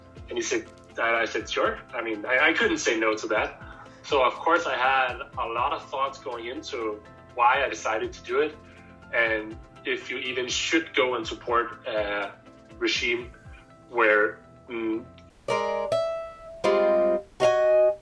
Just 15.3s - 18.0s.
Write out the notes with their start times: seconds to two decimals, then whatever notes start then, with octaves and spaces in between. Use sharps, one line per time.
15.48 G#3 A#4 D5
15.92 E5
16.64 G3 G#3 C4 F4
17.40 F#4 D#5 F5 G#5